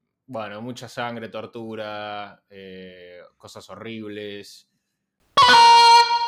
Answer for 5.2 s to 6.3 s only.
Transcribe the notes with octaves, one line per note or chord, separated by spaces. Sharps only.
C#5
B4
B3
A#4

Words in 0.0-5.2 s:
bueno, mucha sangre, tortura, eh, cosas horribles.